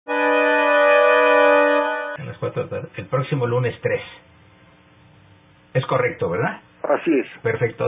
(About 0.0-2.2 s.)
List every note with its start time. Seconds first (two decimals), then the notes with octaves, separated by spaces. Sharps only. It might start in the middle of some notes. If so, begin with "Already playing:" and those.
0.09 D4 B4 D5 D#5 G#5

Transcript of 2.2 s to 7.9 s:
A las 4 de la tarde. El próximo lunes 3. Es correcto, ¿verdad? Así es. Perfecto.